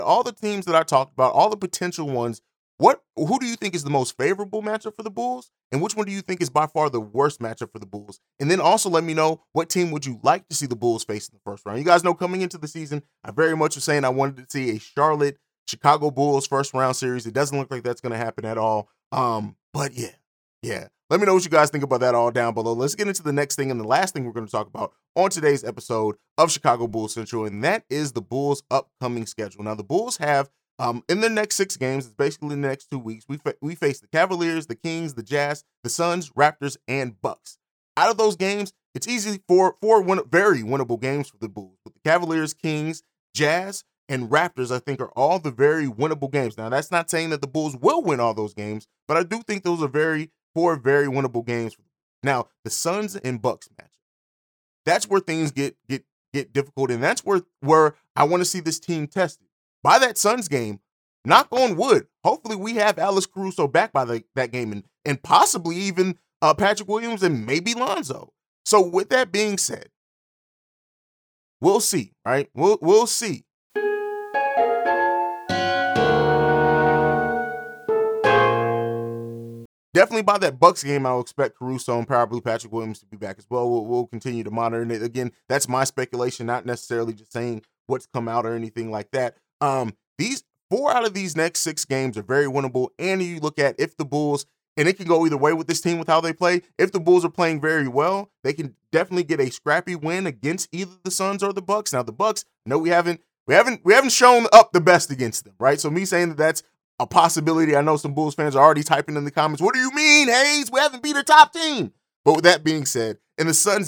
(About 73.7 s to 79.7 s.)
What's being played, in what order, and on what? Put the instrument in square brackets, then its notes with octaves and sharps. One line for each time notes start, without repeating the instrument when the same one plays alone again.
[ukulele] G#4
C#5 G#5
G#4 A#4 F5
F4 C#5 F5 A5
[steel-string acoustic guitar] C#4 F4 [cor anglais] F#5
[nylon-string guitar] D2 [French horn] D#3 [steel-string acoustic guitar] A#3
[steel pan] A4
[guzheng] A#2 A#4 C#5 [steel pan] G#4 C5 G#5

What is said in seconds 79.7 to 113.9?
Definitely by that Bucks game, I'll expect Caruso and probably Patrick Williams to be back as well. We'll, we'll continue to monitor it. Again, that's my speculation, not necessarily just saying what's come out or anything like that. Um, these four out of these next six games are very winnable. And you look at if the Bulls and it can go either way with this team with how they play. If the Bulls are playing very well, they can definitely get a scrappy win against either the Suns or the Bucks. Now the Bucks, no, we haven't we haven't we haven't shown up the best against them, right? So me saying that that's a possibility. I know some Bulls fans are already typing in the comments. What do you mean, Hayes? We haven't beat a top team. But with that being said, in the Suns